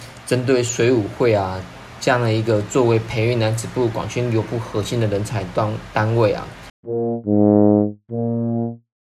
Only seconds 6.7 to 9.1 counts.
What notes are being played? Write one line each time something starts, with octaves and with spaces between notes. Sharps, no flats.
A#2
G#2
A#2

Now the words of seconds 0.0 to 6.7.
针对水舞会啊这样的一个作为培育男子部广宣流部核心的人才单单位啊，